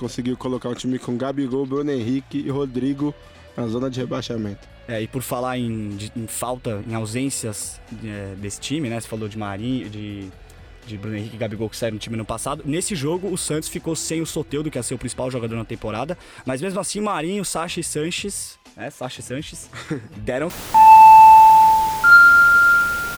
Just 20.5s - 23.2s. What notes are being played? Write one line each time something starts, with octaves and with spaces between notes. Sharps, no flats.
A5
F6